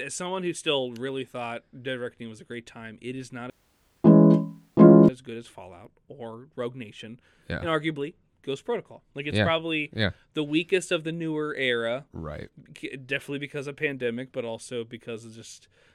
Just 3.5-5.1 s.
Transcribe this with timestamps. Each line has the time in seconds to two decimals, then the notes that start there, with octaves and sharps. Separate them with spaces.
4.04 E3 G#3 C#4
4.77 E3 G#3 C#4 F4